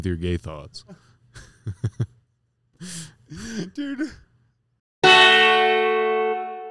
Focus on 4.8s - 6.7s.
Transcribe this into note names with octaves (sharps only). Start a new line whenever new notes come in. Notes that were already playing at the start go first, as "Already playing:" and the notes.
A3 F#4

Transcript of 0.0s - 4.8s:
your gay thoughts. dude.